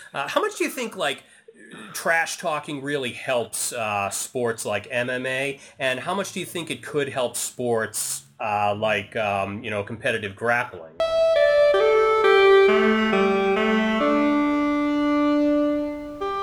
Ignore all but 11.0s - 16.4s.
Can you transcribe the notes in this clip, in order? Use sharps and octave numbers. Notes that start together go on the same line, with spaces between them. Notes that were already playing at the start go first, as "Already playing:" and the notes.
Already playing: E5
D5
G4
A4
G4
A3
G3
A3
D4
G4